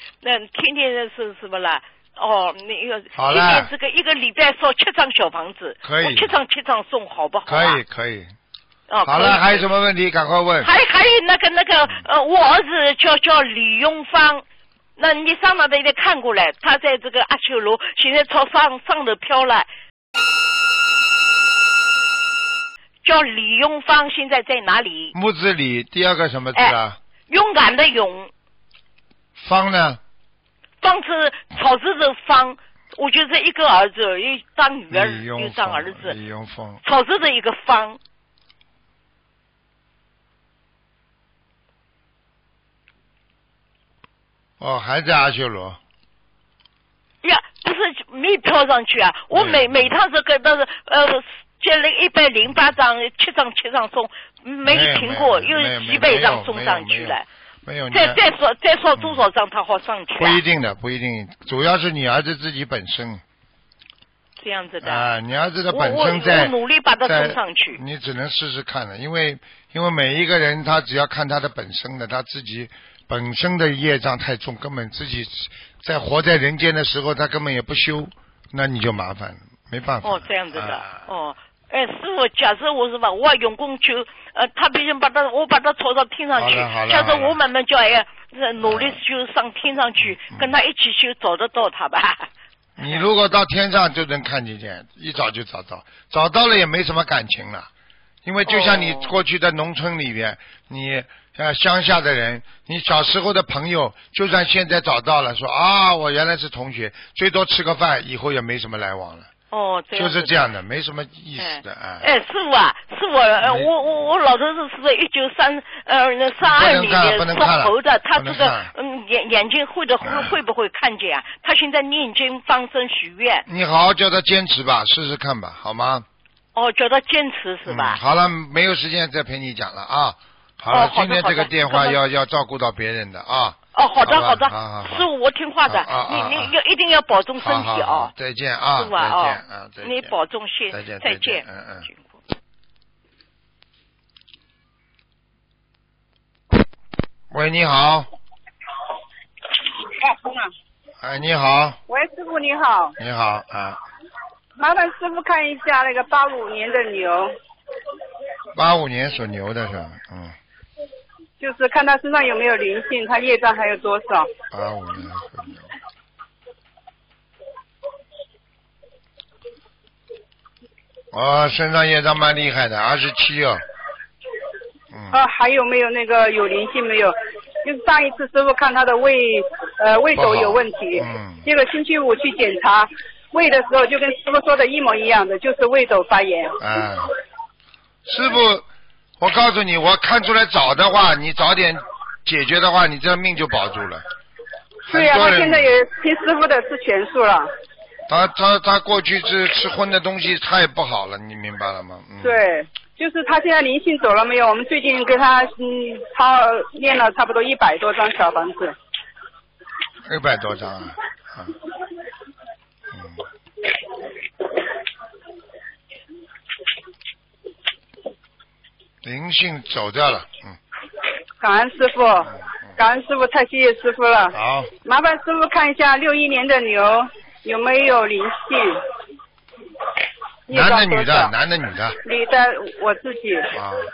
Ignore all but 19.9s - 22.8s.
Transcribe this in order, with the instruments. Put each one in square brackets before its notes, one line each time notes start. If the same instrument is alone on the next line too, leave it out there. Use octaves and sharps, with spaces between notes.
[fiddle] E6 F6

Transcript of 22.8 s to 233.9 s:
叫李永芳，现在在哪里？木子李第二个什么字哎啊？勇敢的勇，方呢？方是草字的方，我就是一个儿子，一当女儿又当儿子，李永芳，草字的一个方，哦，还在阿修罗，呀，不是没飘上去啊！我每每趟这个都是呃，接了一百零八张，七张七张送，没停过，又几百张送上去了。没有，你再再说再说多少张他好上去不啊？一定的，不一定，主要是你儿子自己本身这样子的。啊，你儿子的本身在我努力把它在送上去。你只能试试看了，因为因为每一个人他只要看他的本身的，他自己本身的业障太重，根本自己在活在人间的时候，他根本也不修，那你就麻烦了，没办法。哦，这样子的。啊哦，哎，师傅，假设我是吧，我要用功修，呃，他必须把他，我把他抄到天上去假设我慢慢叫哎，呃努力修上天上去，嗯跟他一起修，找得到他吧？你如果到天上就能看得见，一找就找到，找到了也没什么感情了，因为就像你哦过去在农村里边，你呃乡下的人，你小时候的朋友，就算现在找到了，说啊我原来是同学，最多吃个饭，以后也没什么来往了，哦，就是这样的，没什么意思的啊。哎，师傅啊，师傅，呃我我我老头子是在一九三呃三二年不能看了属猴的，他这个嗯眼眼睛会的会嗯会不会看见啊？他现在念经放生许愿，你好好叫他坚持吧，试试看吧，好吗？哦，叫他坚持是嗯？吧？好了，没有时间再陪你讲了啊。好今天这个电话要要照顾到别人的啊。哦，好的的好吧好好，好。师傅我听话的，你你要一定要保重身体哦，再见啊，师傅啊哦再见啊，再。你保重些，再见再再见嗯嗯。喂，你好，哎，通了。哎，你好，喂，师傅你好，你好啊，麻烦师傅看一下那个八五年的牛，八五年属牛的是吧？嗯，就是看他身上有没有灵性，他业障还有多少？八五年属牛。哦，身上业障蛮厉害的，二十七哦。嗯，啊，还有没有那个有灵性没有？就是上一次师傅看他的胃呃胃斗有问题，嗯结果星期五去检查胃的时候，就跟师傅说的一模一样的，就是胃斗发炎。嗯，师傅，我告诉你，我看出来早的话，你早点解决的话，你这命就保住了。对呀、他现在也听师傅的吃全素了。他他他过去吃吃荤的东西太不好了，你明白了吗？嗯。。对，就是他现在灵性走了没有？我们最近给他嗯他念了差不多一百多张小房子。一百多张啊，啊，灵性走掉了，嗯，感恩师傅，感恩师傅，太谢谢师傅了。好，麻烦师傅看一下六一年的牛有没有灵性？男的女的，男的女的，女的我自己。啊，